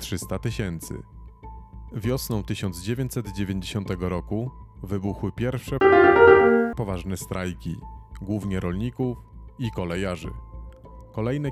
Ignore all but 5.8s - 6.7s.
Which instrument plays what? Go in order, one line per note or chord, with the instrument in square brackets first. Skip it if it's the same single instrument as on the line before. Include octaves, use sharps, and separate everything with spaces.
[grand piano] G4
F4
G4
A#4
G4
A#3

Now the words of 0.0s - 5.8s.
300 tysięcy. Wiosną 1990 roku wybuchły pierwsze